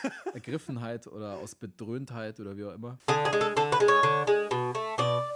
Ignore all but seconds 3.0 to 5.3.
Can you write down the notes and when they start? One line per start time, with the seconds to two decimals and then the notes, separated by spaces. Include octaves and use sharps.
3.08 D3 G#4
3.25 G#4
3.33 G#3
3.41 A4
3.57 D3 A4
3.72 B4
3.80 G#3
3.88 C#5
4.03 D3
4.27 G#3
4.51 B2
4.75 A3
4.98 B2 D5